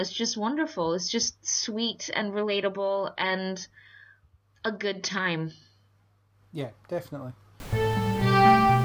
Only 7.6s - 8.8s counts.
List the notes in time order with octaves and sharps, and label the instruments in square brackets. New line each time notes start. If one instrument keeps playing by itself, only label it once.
[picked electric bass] A2 [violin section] A4
[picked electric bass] G3
[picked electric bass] B2 [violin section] G4
[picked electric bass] A3
B2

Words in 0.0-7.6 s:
It's just wonderful. It's just sweet and relatable and a good time. Yeah, definitely.